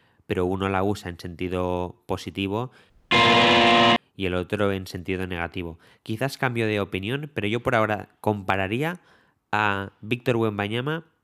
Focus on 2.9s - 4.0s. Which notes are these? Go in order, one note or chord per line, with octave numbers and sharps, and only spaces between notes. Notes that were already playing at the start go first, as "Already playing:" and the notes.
A#3 B3 F4